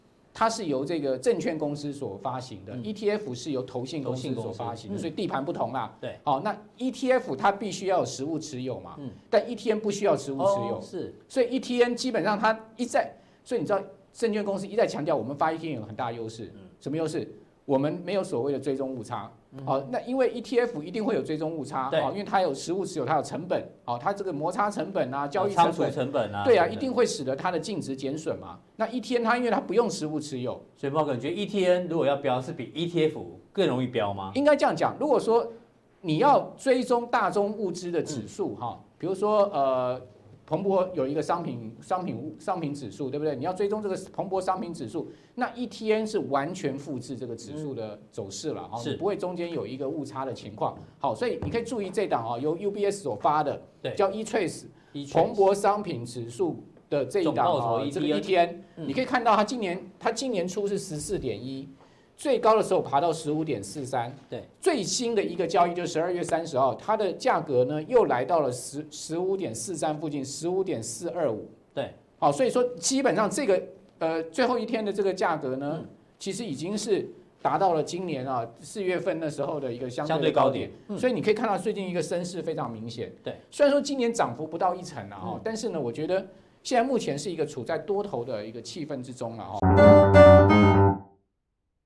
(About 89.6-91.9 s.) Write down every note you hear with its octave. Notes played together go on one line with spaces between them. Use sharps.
F#2
G2
G#2 D4
F#2
G2
G2
F#2 D4
F#2
G2
G#2 D#4
G2
G2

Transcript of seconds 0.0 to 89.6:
它是由这个证券公司所发行的，ETF 是由投信公司所发行的，所以地盘不同啦。对，好，那 ETF 它必须要有实物持有嘛，但 ETN 不需要实物持有，是，所以 ETN 基本上它一再，所以你知道 证券公司一再强调，我们发 ETN 有很大优势，什么优势？我们没有所谓的追踪误差，好，那因为 ETF 一定会有追踪误差，哦，因为它有实物持有，它有成本，哦，它这个摩擦成本啊，交易成本，成本啊，对啊，一定会使得它的净值减损嘛。那 ETN 它因为它不用实物持有，所以报哥，你觉得 ETN 如果要标是比 ETF 更容易标吗？应该这样讲，如果说你要追踪大宗物资的指数哈，比如说呃。彭博有一个商品商品商品指数，对不对？你要追踪这个彭博商品指数，那一天是完全复制这个指数的走势了，是不会中间有一个误差的情况。好，所以你可以注意这档啊，由 UBS 所发的，叫 eTrace 彭博商品指数的这一档啊，这个一天你可以看到它今年它今年初是十四点一。最高的时候爬到十五点四三，对，最新的一个交易就是十二月三十号，它的价格呢又来到了十十五点四三附近，十五点四二五，对，好，所以说基本上这个呃最后一天的这个价格呢，嗯、其实已经是达到了今年啊四月份那时候的一个相对高点，所以你可以看到最近一个升势非常明显，对，虽然说今年涨幅不到一成啊，嗯、但是呢，我觉得现在目前是一个处在多头的一个气氛之中了哈。